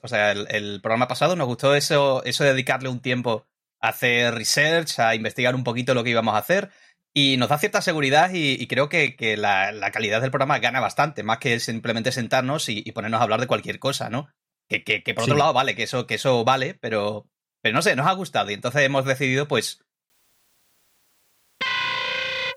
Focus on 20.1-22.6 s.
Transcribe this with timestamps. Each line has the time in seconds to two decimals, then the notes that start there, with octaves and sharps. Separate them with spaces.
21.62 B4 C5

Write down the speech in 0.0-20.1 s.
O sea, el, programa pasado nos gustó eso, eso de dedicarle un tiempo a hacer research, a investigar un poquito lo que íbamos a hacer. Y nos da cierta seguridad y, creo que, la, calidad del programa gana bastante, más que simplemente sentarnos y, ponernos a hablar de cualquier cosa, ¿no? Que, que, por otro lado, vale, que eso, que eso vale, pero, pero no sé, nos ha gustado y entonces hemos decidido, pues,